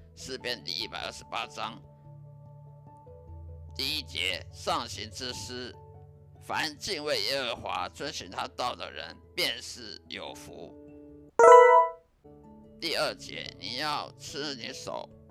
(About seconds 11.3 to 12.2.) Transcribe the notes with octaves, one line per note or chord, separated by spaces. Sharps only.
A#4 B4 E5 B5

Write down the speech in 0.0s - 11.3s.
诗篇第一百二十八章第一节：上行之诗，凡敬畏耶和华、遵循他道的人，便是有福。